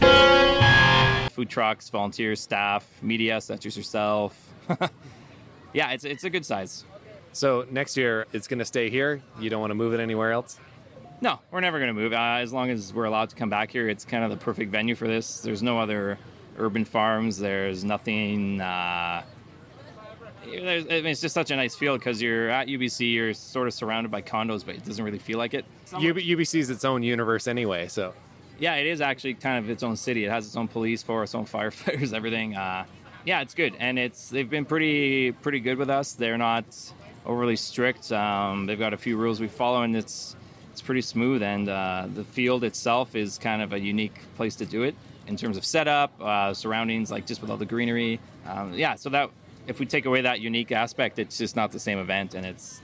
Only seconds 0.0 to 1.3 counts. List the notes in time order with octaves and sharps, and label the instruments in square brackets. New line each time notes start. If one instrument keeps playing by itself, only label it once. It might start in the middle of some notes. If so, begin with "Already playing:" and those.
[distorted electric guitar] C#4 [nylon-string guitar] F4 C5
[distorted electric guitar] C3 G#5